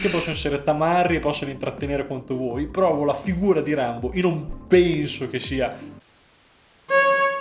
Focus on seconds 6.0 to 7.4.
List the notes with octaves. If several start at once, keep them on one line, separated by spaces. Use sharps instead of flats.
C#5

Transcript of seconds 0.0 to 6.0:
che possono essere tamarri e possono intrattenere quanto vuoi, provo la figura di Rambo. Io non penso che sia